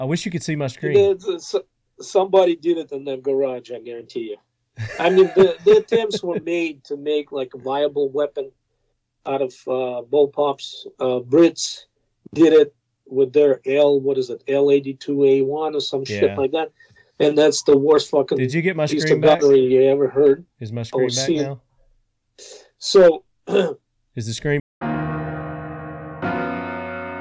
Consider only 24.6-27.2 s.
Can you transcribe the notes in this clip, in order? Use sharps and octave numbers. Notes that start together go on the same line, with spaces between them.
F1 D#2 D#3 A#3 F4
F#2 F3 B3 F4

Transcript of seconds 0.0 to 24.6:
I wish you could see my screen. Somebody did it in their garage. I guarantee you. I mean, the, the attempts were made to make like a viable weapon out of uh, bullpups. Uh, Brits did it with their L. What is it? L eighty two A one or some Yeah. shit like that. And that's the worst fucking Did you get my piece screen of back? gunnery you ever heard. Is my screen back now? So Is the screen